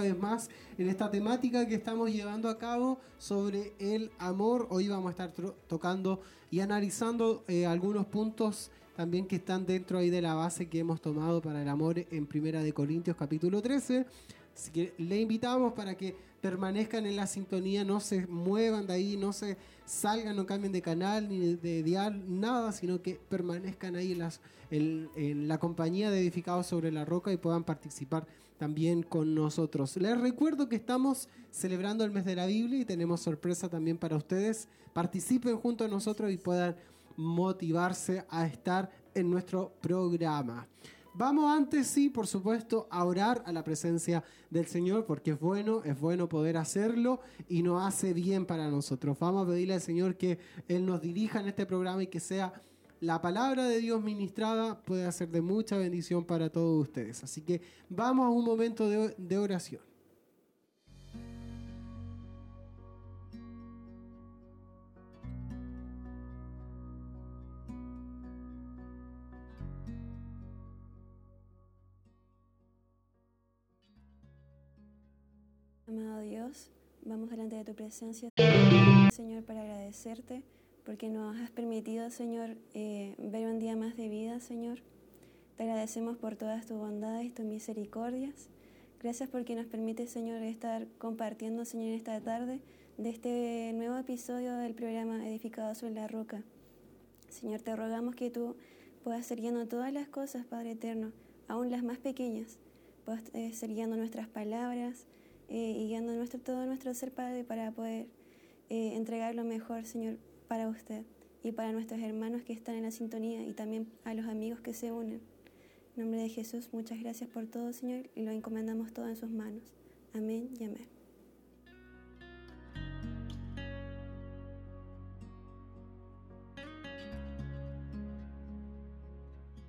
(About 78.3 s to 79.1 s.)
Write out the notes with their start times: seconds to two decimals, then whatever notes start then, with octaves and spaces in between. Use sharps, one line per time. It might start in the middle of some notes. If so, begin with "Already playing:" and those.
78.39 D#3 A3
78.51 F3
78.54 C3 G3
78.71 A#2 G3
78.87 C3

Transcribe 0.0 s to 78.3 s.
vez más en esta temática que estamos llevando a cabo sobre el amor. Hoy vamos a estar tocando y analizando eh, algunos puntos también que están dentro ahí de la base que hemos tomado para el amor en Primera de Corintios capítulo 13. Así que le invitamos para que permanezcan en la sintonía, no se muevan de ahí, no se salgan, no cambien de canal ni de dial, nada, sino que permanezcan ahí en, en, la compañía de Edificados sobre la Roca y puedan participar también con nosotros. Les recuerdo que estamos celebrando el mes de la Biblia y tenemos sorpresa también para ustedes. Participen junto a nosotros y puedan motivarse a estar en nuestro programa. Vamos antes, sí, por supuesto, a orar a la presencia del Señor, porque es bueno, es bueno poder hacerlo y nos hace bien para nosotros. Vamos a pedirle al Señor que Él nos dirija en este programa y que sea la palabra de Dios ministrada, puede ser de mucha bendición para todos ustedes. Así que vamos a un momento de, de oración. Amado Dios, vamos delante de tu presencia,